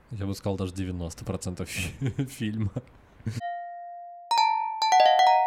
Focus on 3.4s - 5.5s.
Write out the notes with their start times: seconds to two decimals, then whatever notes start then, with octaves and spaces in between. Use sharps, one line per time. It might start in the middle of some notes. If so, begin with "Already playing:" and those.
Already playing: F5
4.31 A#5
4.38 A5
4.82 A5
4.92 F#5
5.00 D#5
5.06 F5
5.19 F#5
5.27 A#5